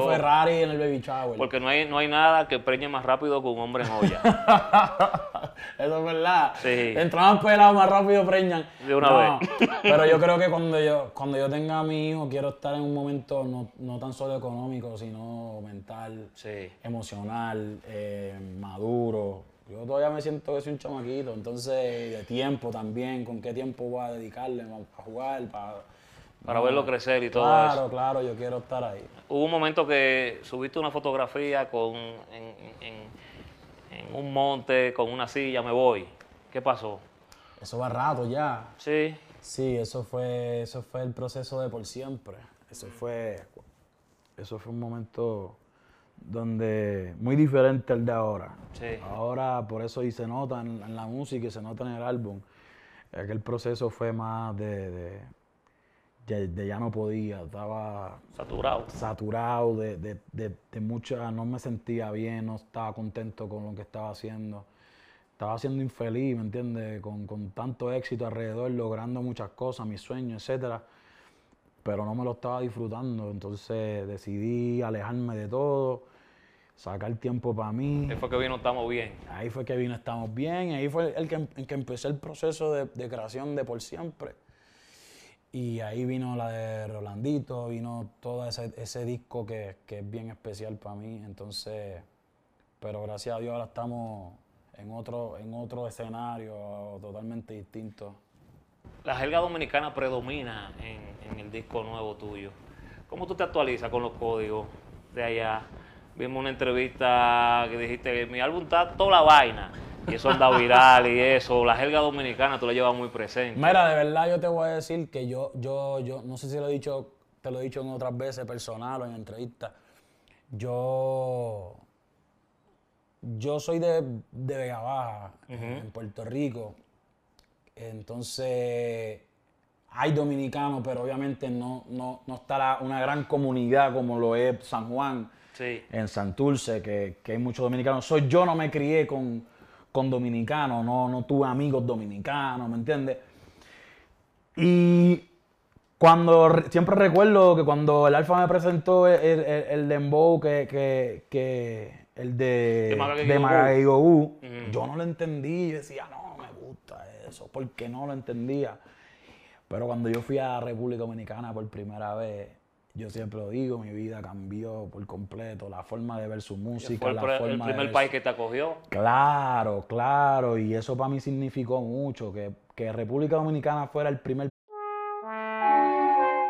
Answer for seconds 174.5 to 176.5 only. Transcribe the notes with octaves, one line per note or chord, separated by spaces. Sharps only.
G#4
A3
D4 F#4 G#5
C5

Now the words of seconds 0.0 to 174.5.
un Ferrari en el baby shower. Porque no hay, no hay nada que preñe más rápido que un hombre en olla. Eso es verdad. Sí. Entraban pelados más rápido preñan. De una No, vez. Pero yo creo que cuando yo, cuando yo tenga a mi hijo, quiero estar en un momento no, no tan solo económico, sino mental, Sí. emocional, eh, maduro. Yo todavía me siento que soy un chamaquito, entonces de tiempo también, con qué tiempo voy a dedicarle a jugar, para... Para verlo crecer y todo claro, eso. Claro, yo quiero estar ahí. Hubo un momento que subiste una fotografía con, en, en- en un monte con una silla, me voy. ¿Qué pasó? Eso va rato ya. Sí. Sí, eso fue, eso fue el proceso de por siempre. Eso fue, eso fue un momento donde muy diferente al de ahora. Sí. Ahora, por eso y se nota en, en la música y se nota en el álbum. Aquel proceso fue más de, de, de- de ya no podía, estaba Saturado. saturado de, de, mucha, no me sentía bien, no estaba contento con lo que estaba haciendo. Estaba siendo infeliz, ¿me entiendes? Con, con tanto éxito alrededor, logrando muchas cosas, mis sueños, etcétera. Pero no me lo estaba disfrutando, entonces decidí alejarme de todo. Sacar tiempo para mí. Ahí fue que vino Estamos Bien. Ahí fue que vino Estamos Bien, ahí fue el que, el que empecé el proceso de, de creación de Por Siempre. Y ahí vino la de Rolandito, vino todo ese, ese disco que, que es bien especial para mí. Entonces, pero gracias a Dios ahora estamos en otro, en otro escenario totalmente distinto. La jerga dominicana predomina en, en el disco nuevo tuyo. ¿Cómo tú te actualizas con los códigos de allá? Vimos una entrevista que dijiste que mi álbum está toda la vaina. Y eso anda viral y eso. La jerga dominicana tú la llevas muy presente. Mira, de verdad yo te voy a decir que yo, yo, yo, no sé si lo he dicho, te lo he dicho en otras veces, personal o en entrevistas. Yo, yo soy de, de Vega Baja, en Puerto Rico. Entonces, hay dominicanos, pero obviamente no, no, no está la- una gran comunidad como lo es San Juan, Sí. en Santurce, que, que hay muchos dominicanos. Soy yo no me crié con, con dominicanos, no, no tuve amigos dominicanos, ¿me entiendes? Y cuando re- siempre recuerdo que cuando el Alfa me presentó el, el, el dembow que, que, que el de, De Magallanes de Gogú. Magallanes Gogú, Ujú. yo no lo entendí, yo decía, no, me gusta eso, porque no lo entendía. Pero cuando yo fui a República Dominicana por primera vez, yo siempre lo digo, mi vida cambió por completo, la forma de ver su música, Fue el, la pre- el forma de primer país que te acogió. Claro, claro, y eso para mí significó mucho, que, que República Dominicana fuera el primer